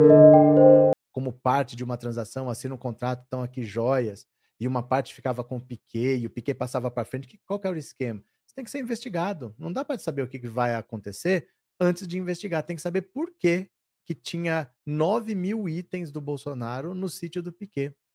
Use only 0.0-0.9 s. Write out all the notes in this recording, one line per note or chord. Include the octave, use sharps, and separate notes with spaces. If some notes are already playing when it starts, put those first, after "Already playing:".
Already playing: D3 A#4
D#5
G5
C5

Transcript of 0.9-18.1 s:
como parte de uma transação, assina um contrato, estão aqui joias, e uma parte ficava com o Piquet, e o Piquet passava para frente. Qual que era o esquema? Isso tem que ser investigado. Não dá para saber o que, que vai acontecer antes de investigar. Tem que saber por que, que tinha 9 mil itens do Bolsonaro no sítio do Piquet.